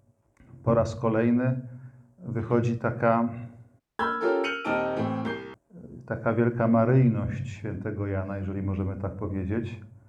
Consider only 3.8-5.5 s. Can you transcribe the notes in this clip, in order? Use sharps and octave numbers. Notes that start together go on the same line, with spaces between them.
B5 E6 F6 G6 G#6
C#4 F4 G4 A4 A#4
F6 G6 C#7 D#7 F7 F#7
D#1 C4 D#4 A5 F6 D7
A2 E3 C4
C2 G6 C7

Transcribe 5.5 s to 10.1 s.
taka wielka maryjność świętego Jana, jeżeli możemy tak powiedzieć,